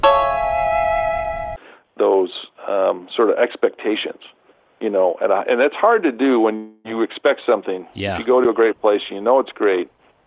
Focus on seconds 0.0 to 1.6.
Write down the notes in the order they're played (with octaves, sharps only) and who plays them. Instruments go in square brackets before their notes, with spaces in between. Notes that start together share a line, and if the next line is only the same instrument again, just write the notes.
[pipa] A4 C#5 [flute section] E5 F5 G#5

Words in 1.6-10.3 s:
those um, sort of expectations. You know, and I, and that's hard to do when you expect something. Yeah. You go to a great place, and you know it's great,